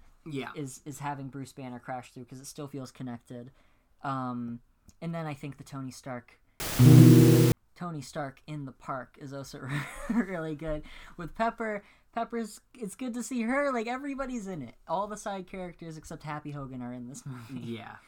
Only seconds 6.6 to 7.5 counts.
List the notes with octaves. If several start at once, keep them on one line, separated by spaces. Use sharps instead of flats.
B2
D#3
B2
E3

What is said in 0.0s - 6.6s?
yeah. is is having Bruce Banner crash through because it still feels connected. Um, and then I think the Tony Stark,